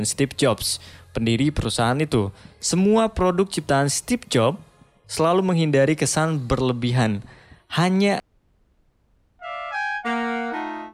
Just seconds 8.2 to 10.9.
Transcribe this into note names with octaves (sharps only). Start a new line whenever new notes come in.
D5 E5 F5
G5 G#5
A#3 F#5
A3 D#4 F4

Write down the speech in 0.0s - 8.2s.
Steve Jobs, pendiri perusahaan itu. Semua produk ciptaan Steve Jobs selalu menghindari kesan berlebihan. Hanya